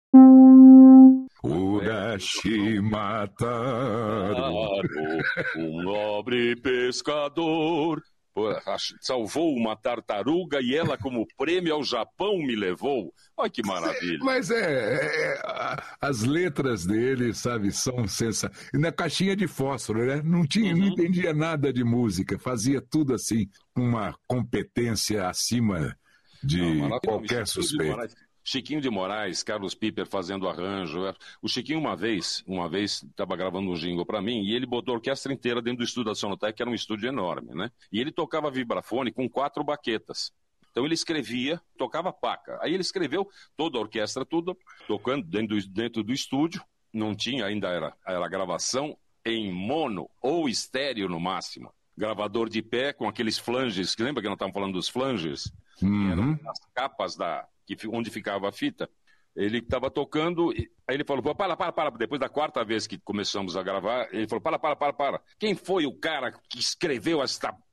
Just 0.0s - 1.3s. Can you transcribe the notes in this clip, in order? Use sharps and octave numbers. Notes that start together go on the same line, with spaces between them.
C4